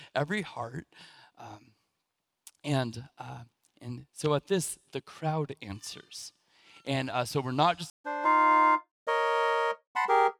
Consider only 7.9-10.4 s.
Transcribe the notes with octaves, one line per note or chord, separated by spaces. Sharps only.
D4 C5
D#4 F4 F5
A#4 C#5 D#5
F#5 A5 B5 C6
G4 G#4 A#4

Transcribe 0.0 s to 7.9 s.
every heart. Um, and, uh, and so at this, the crowd answers. And uh, so we're not just